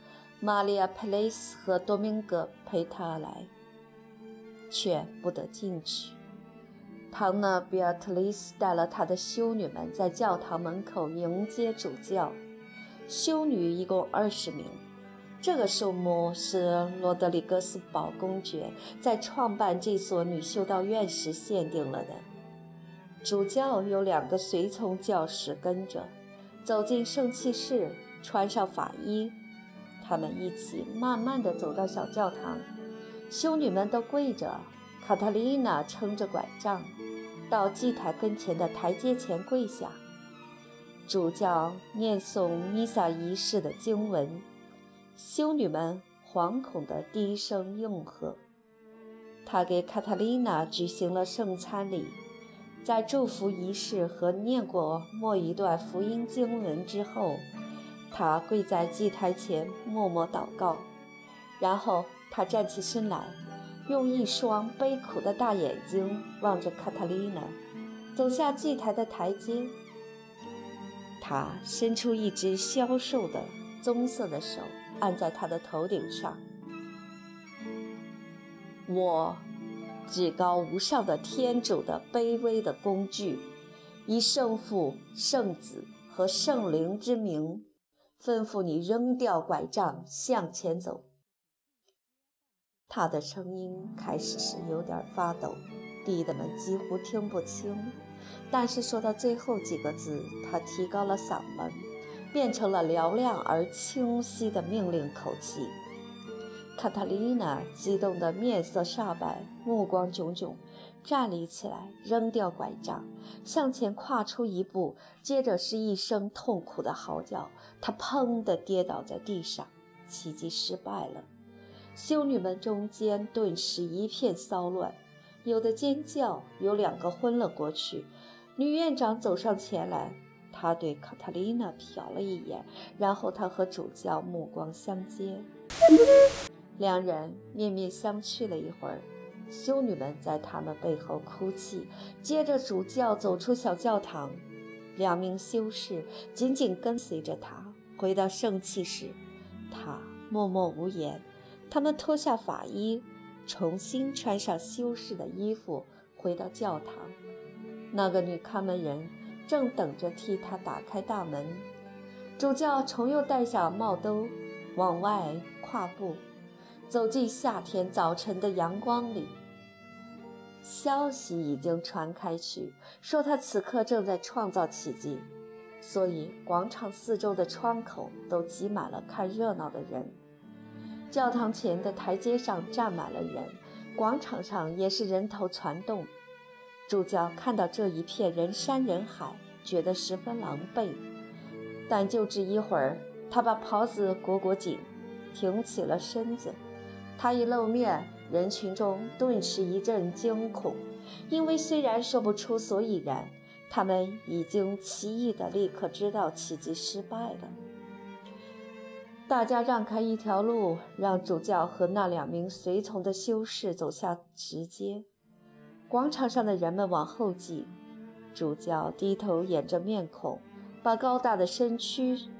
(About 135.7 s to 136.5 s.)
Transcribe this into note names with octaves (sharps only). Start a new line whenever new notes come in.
E5
D#4
A#4
C#5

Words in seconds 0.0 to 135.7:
玛利亚·佩雷斯和多明戈陪她来，却不得进去。唐娜·比亚特丽斯带了她的修女们在教堂门口迎接主教。修女一共二十名，这个数目是罗德里格斯堡公爵在创办这所女修道院时限定了的。主教有两个随从教士跟着，走进圣器室，穿上法衣。他们一起慢慢地走到小教堂，修女们都跪着。卡塔琳娜撑着拐杖，到祭台跟前的台阶前跪下。主教念诵弥撒仪式的经文，修女们惶恐地低声应和。他给卡塔琳娜举行了圣餐礼。在祝福仪式和念过末一段福音经文之后，他跪在祭台前默默祷告，然后他站起身来，用一双悲苦的大眼睛望着卡塔琳娜，走下祭台的台阶。他伸出一只消瘦的棕色的手，按在他的头顶上。我。至高无上的天主的卑微的工具，以圣父、圣子和圣灵之名，吩咐你扔掉拐杖，向前走。他的声音开始时有点发抖，低得们几乎听不清。但是说到最后几个字，他提高了嗓门，变成了嘹亮而清晰的命令口气。卡塔琳娜激动得面色煞白，目光炯炯，站立起来，扔掉拐杖，向前跨出一步，接着是一声痛苦的嚎叫，她砰地跌倒在地上。奇迹失败了，修女们中间顿时一片骚乱，有的尖叫，有两个昏了过去。女院长走上前来，她对卡塔琳娜瞟了一眼，然后她和主教目光相接。